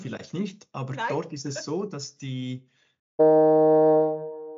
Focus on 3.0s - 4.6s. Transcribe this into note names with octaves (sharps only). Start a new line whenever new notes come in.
D#3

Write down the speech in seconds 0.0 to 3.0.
vielleicht nicht, aber Nein. dort ist es so, dass die